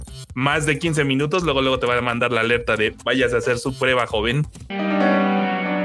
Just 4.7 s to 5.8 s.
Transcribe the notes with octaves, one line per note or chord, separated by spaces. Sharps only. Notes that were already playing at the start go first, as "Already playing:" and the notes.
Already playing: G3 A#3
D#4
D4
B3 C#4
F#3
D4